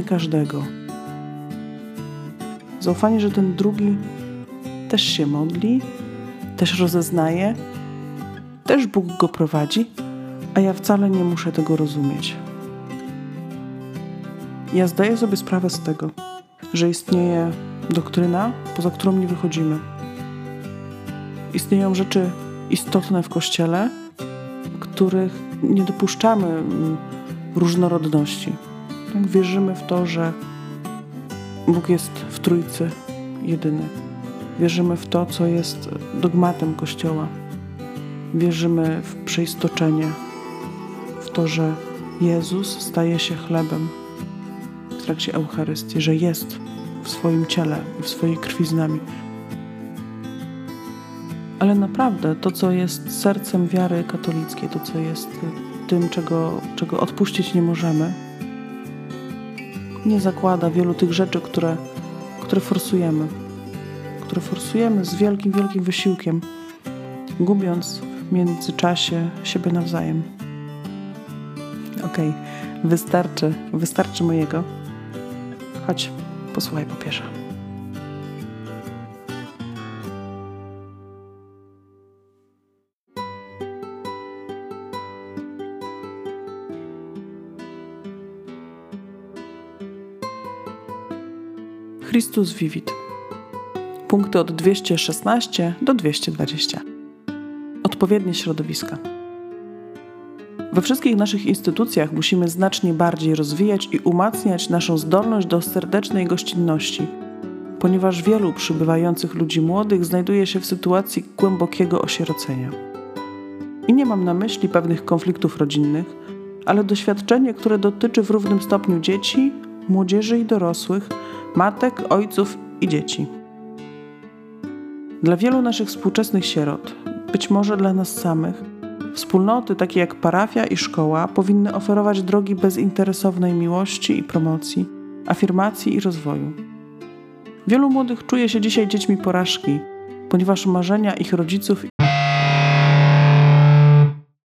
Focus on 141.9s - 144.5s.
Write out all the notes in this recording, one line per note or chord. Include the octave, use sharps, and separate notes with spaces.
D3 F5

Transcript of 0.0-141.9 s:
każdego. Zaufanie, że ten drugi też się modli, też rozeznaje, też Bóg go prowadzi, a ja wcale nie muszę tego rozumieć. Ja zdaję sobie sprawę z tego, że istnieje doktryna, poza którą nie wychodzimy. Istnieją rzeczy istotne w Kościele, których nie dopuszczamy mm, różnorodności. Wierzymy w to, że Bóg jest w Trójcy jedyny. Wierzymy w to, co jest dogmatem Kościoła. Wierzymy w przeistoczenie, w to, że Jezus staje się chlebem trakcie Eucharystii, że jest w swoim ciele i w swojej krwi z nami. Ale naprawdę to, co jest sercem wiary katolickiej, to, co jest tym, czego, czego odpuścić nie możemy, nie zakłada wielu tych rzeczy, które, które forsujemy. Które forsujemy z wielkim, wielkim wysiłkiem, gubiąc w międzyczasie siebie nawzajem. Okej, okay, wystarczy, wystarczy mojego. Chodź, posłuchaj papieża. Christus Vivit. Punkty od 216 do 220. Odpowiednie środowiska. We wszystkich naszych instytucjach musimy znacznie bardziej rozwijać i umacniać naszą zdolność do serdecznej gościnności, ponieważ wielu przybywających ludzi młodych znajduje się w sytuacji głębokiego osierocenia. I nie mam na myśli pewnych konfliktów rodzinnych, ale doświadczenie, które dotyczy w równym stopniu dzieci, młodzieży i dorosłych, matek, ojców i dzieci. Dla wielu naszych współczesnych sierot, być może dla nas samych, wspólnoty takie jak parafia i szkoła powinny oferować drogi bezinteresownej miłości i promocji, afirmacji i rozwoju. Wielu młodych czuje się dzisiaj dziećmi porażki, ponieważ marzenia ich rodziców